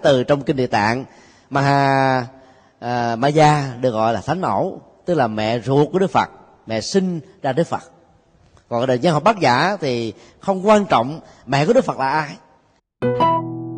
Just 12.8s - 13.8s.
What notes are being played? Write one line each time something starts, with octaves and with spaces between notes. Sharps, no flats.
B2 B4
E3 E5 B5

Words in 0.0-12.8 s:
từ trong kinh địa tạng mà à, ma gia được gọi là thánh mẫu tức là mẹ ruột của đức phật, mẹ sinh ra đức phật. Còn đời nhân học bác giả thì không quan trọng mẹ của đức phật là ai,